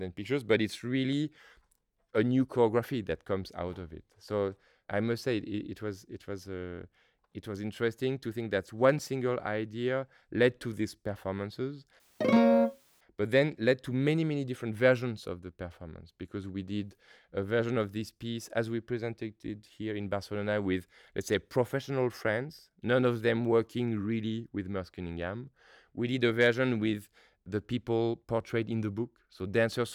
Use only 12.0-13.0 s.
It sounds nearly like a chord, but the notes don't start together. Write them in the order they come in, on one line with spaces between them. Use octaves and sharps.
D#5 C5 C#5 A#3 A#4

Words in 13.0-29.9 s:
but then led to many, many different versions of the performance because we did a version of this piece as we presented it here in Barcelona with, let's say, professional friends, none of them working really with Merce Cunningham. We did a version with the people portrayed in the book, so dancers